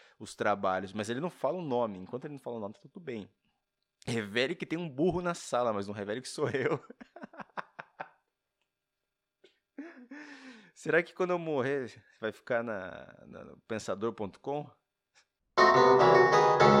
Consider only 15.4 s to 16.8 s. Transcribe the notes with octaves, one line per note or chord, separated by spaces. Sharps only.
A3 C4 D#4 F4 F#4
C3 B3
C2 E3 F#3 B5
F#4
D#3 G#4 B4 D#6
C#2 F#2 D#3 C#4 A4 A5